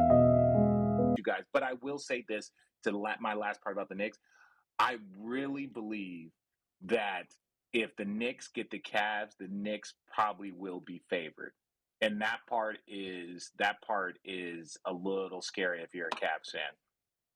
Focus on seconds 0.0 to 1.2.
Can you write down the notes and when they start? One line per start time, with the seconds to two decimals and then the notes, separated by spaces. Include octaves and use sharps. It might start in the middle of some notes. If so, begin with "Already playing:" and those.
Already playing: E2 B3 E5 F5
0.10 B2 D#5
0.54 G#3
0.98 B3